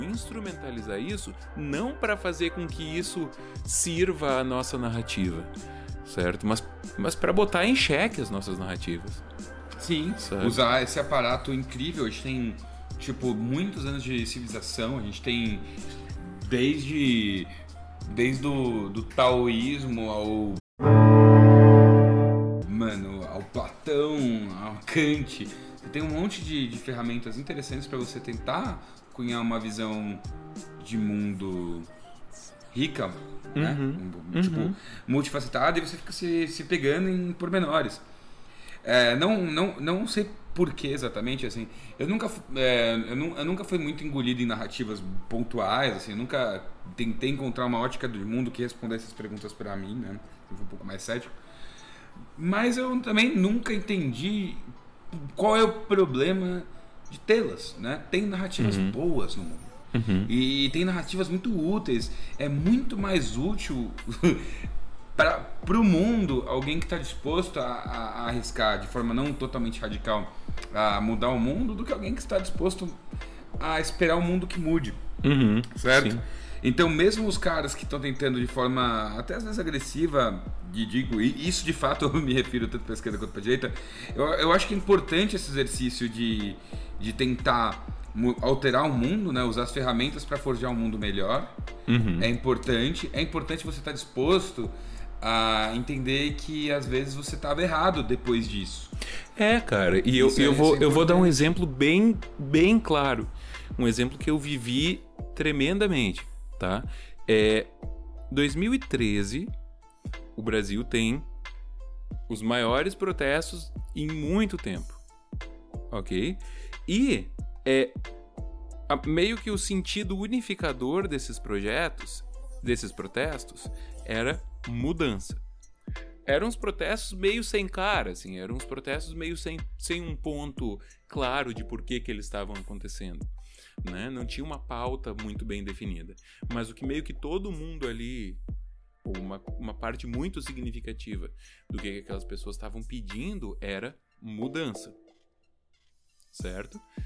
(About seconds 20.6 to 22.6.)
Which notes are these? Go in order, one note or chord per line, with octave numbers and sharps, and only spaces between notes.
A2 D3